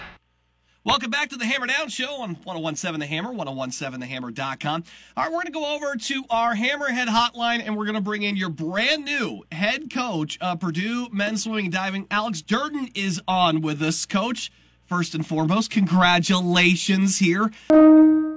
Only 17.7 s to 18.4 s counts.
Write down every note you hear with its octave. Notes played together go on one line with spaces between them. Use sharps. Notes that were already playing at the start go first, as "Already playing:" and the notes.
Already playing: D#4